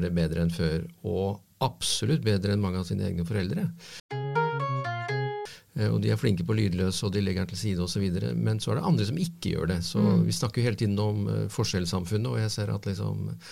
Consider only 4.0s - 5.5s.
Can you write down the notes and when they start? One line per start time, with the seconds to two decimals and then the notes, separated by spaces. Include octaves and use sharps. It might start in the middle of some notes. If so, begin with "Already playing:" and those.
4.11 C3 G#4
4.24 C#3
4.35 D#3 A#4
4.52 C#3
4.60 C#5
4.68 C3
4.84 A#2 F4
5.08 C3 G#4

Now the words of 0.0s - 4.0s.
det bedre enn før, og absolutt bedre enn mange av sine egne foreldre.